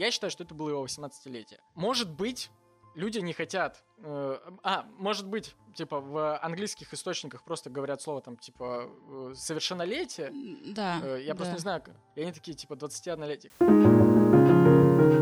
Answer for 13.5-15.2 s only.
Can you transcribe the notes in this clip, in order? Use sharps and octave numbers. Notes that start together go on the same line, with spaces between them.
F4
G#3 D#4
A#2
A#2
G#3
C#3 F4
F3 F4
C#3 A#4
C#3
D#3 A#4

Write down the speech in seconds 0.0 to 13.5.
Я считаю, что это было его 18-летие. Может быть, люди не хотят... э, а, может быть, типа, в английских источниках просто говорят слово, там, типа, э, совершеннолетие. Да. Э, Я просто да. не знаю. И они такие, типа, 21-летие.